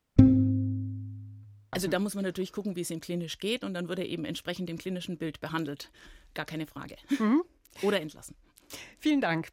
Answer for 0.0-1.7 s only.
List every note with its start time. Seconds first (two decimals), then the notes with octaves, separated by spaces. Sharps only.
0.18 G#2 C4